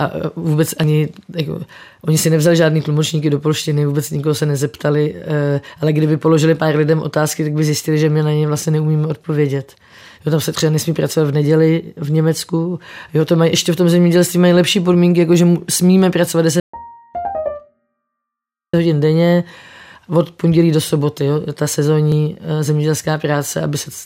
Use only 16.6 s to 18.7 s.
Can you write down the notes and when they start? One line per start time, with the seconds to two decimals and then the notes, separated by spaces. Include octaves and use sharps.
16.73 A#5
17.15 F5
17.25 G5
17.35 D#5
17.46 D5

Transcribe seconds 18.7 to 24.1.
hodin denně, od pondělí do soboty, jo, ta sezónní uh, zemědělská práce, aby se